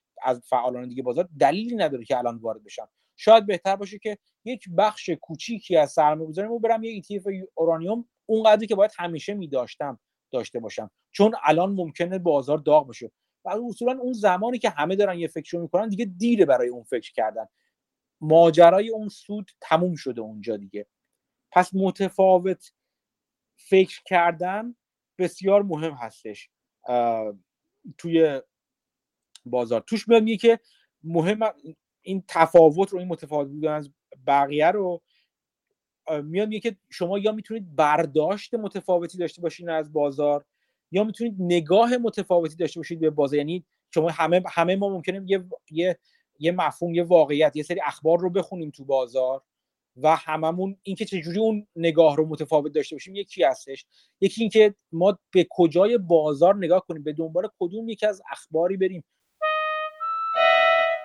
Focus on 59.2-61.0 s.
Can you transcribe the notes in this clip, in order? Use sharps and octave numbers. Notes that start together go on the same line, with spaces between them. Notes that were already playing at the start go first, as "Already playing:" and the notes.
D#5
E6
D#5 E5 F#5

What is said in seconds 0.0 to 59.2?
از فعالان دیگه بازار دلیلی نداره که الان وارد بشم. شاید بهتر باشه که یک بخش کوچیکی از سرمایه گذاریمو برم یه ETF اورانیوم اونقدری که باید همیشه میداشتم. داشته باشم. چون الان ممکنه بازار داغ بشه. و اصولا اون زمانی که همه دارن یه فکر می‌کنن دیگه دیره برای اون فکر کردن. ماجرای اون سود تموم شده اونجا دیگه. پس متفاوت فکر کردن بسیار مهم هستش توی بازار. توش میاد میگه که مهم این تفاوت رو این متفاوت بودن از بقیه رو میاد میگه که شما یا می‌تونید برداشت متفاوتی داشته باشین از بازار یا می‌تونید نگاه متفاوتی داشته باشید به بازار. یعنی شما همه همه ما ممکنه یه یه یه مفهوم یه واقعیت یه سری اخبار رو بخونیم تو بازار و هممون اینکه چجوری اون نگاه رو متفاوت داشته باشیم یکی هستش. یکی اینکه ما به کجای بازار نگاه کنیم به دنبال کدوم یکی از اخباری بریم